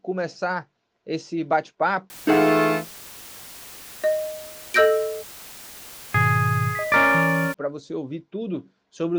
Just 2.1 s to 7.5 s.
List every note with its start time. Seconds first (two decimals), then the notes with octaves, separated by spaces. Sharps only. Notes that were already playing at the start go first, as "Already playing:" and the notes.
2.27 E3 A3 D#4 F4 G#4 F#5
4.04 D#5
4.74 A4 D#5 E6 G6 A#6 D7
6.14 G#2 B2 D#3 G#4
6.75 D#5 B6
6.92 C#4 A#4 D5
7.14 E3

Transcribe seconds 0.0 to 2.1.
começar esse bate-papo,